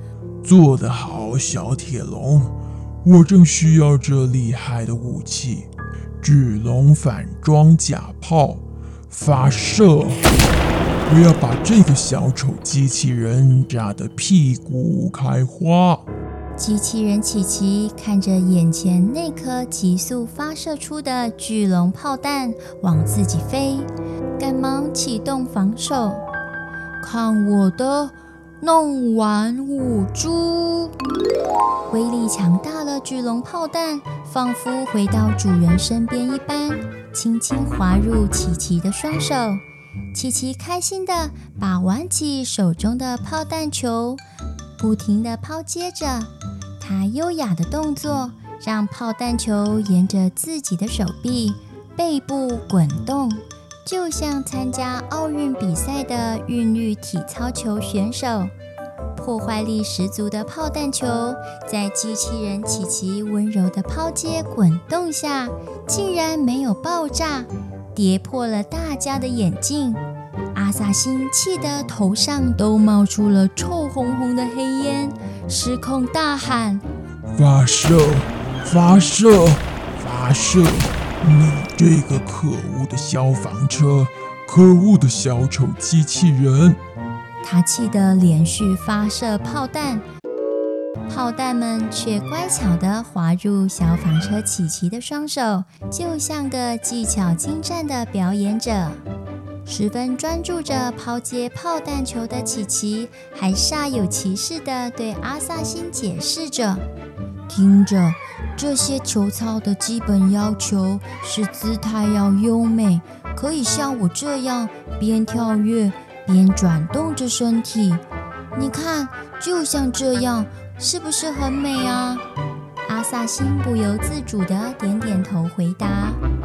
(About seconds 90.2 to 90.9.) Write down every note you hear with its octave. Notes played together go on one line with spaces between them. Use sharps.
D#4 F#4 A4 B4
C#5
C#5
B4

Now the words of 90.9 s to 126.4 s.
炮弹们却乖巧地滑入消防车琪琪的双手，就像个技巧精湛的表演者。十分专注着抛接炮弹球的奇奇，还煞有其事地对阿萨辛解释着：“听着，这些球操的基本要求是姿态要优美，可以像我这样边跳跃边转动着身体。你看，就像这样，是不是很美啊？”阿萨辛不由自主地点点头，回答